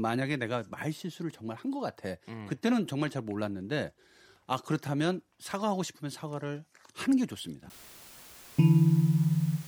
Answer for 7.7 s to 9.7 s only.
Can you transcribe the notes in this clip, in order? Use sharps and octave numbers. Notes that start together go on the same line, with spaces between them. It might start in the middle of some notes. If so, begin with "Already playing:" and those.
D3 E3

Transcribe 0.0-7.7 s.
만약에 내가 말 실수를 정말 한것 같아. 그때는 정말 잘 몰랐는데 아 그렇다면 사과하고 싶으면 사과를 하는 게 좋습니다.